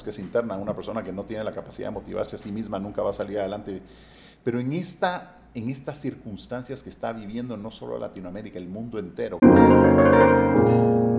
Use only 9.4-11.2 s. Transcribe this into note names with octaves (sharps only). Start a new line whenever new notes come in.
F2 C#3 F#3 A#3 D#4 C5
A#4
C5
C#5
C#5
C5
A#4
C5
A#2 G#3 C4